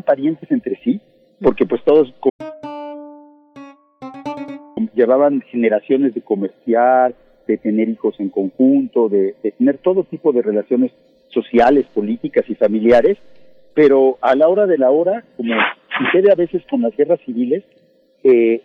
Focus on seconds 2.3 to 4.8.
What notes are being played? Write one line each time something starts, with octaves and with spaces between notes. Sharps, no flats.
D#4
D4
C#4
C4
C#4
D4
C#4
C#4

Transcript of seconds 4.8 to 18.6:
llevaban generaciones de comerciar, de tener hijos en conjunto, de tener todo tipo de relaciones sociales, políticas y familiares, pero a la hora de la hora, como sucede a veces con las guerras civiles, eh,